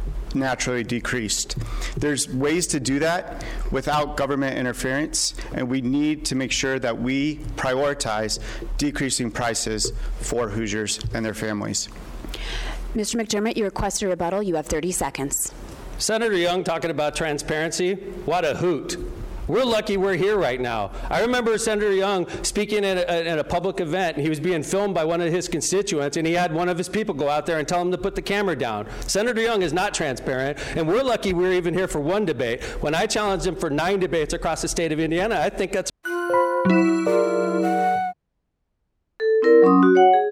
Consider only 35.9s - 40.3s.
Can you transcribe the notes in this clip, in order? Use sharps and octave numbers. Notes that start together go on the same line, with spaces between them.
F4 F#6
C5 B5
F#3 E4
F4 G#4 A#4 D5
F#5
A4
C4 E4 A#4 D5
F#3 C#4 C6 D#6
F#4
C#5 F#5
G#4